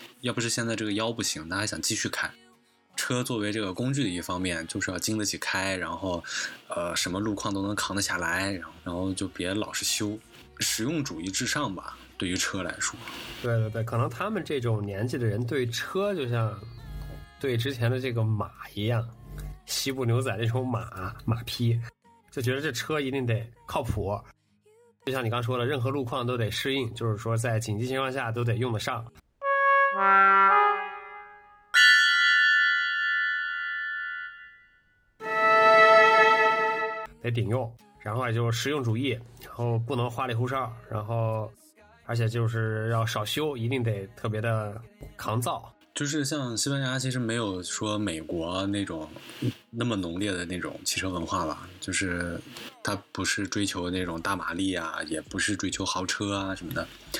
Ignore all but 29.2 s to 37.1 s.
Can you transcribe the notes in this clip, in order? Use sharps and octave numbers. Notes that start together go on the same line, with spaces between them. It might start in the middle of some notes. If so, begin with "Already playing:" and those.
C#5
G3
G#4
F6 F#6 A6 B6 F7 F#7
A4 E5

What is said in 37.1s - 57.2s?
得顶用。然后也就是实用主义，然后不能花里胡哨，然后而且就是要少修，一定得特别的抗造。就是像西班牙，其实没有说美国那种那么浓烈的那种汽车文化吧。就是它不是追求那种大马力啊，也不是追求豪车啊什么的。